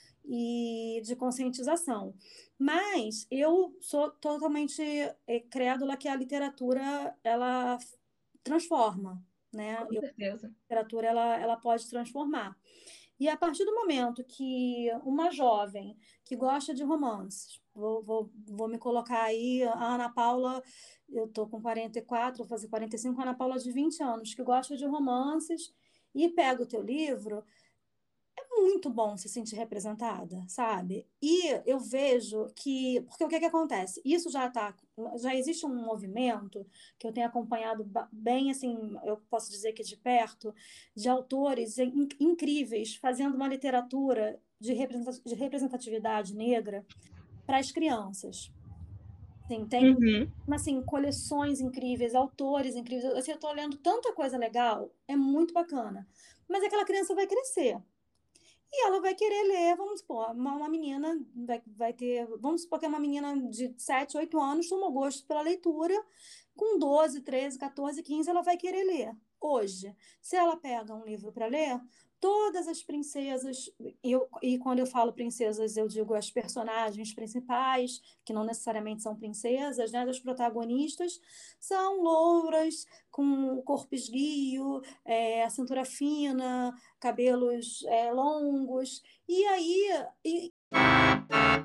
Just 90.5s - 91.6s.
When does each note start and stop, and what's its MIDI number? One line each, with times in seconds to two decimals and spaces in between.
90.74 91.12 39
90.74 91.12 44
90.74 91.12 48
90.74 91.12 64
90.74 91.12 85
91.32 91.54 39
91.32 91.54 49
91.32 91.54 57
91.32 91.54 69
91.32 91.54 89